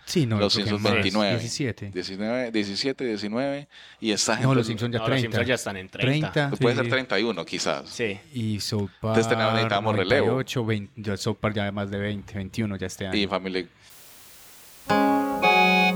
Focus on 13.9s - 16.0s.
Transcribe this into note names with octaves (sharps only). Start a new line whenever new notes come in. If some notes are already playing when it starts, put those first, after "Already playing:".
G#3 C#4 C5
F#3 G#4 C5 C#5 F#5 G#5